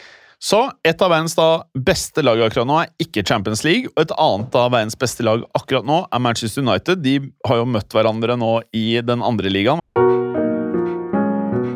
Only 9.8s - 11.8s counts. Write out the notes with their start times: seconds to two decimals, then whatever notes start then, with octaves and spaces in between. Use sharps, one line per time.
9.96 B2 F#4 A#4
10.34 A#3 D#4
10.74 F3
11.13 G#3 C#4
11.52 B2